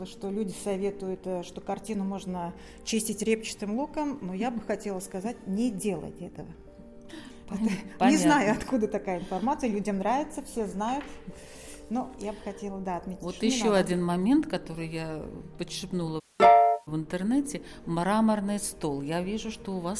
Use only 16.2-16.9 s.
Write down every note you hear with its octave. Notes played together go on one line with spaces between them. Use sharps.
A4 D5 F5 A#5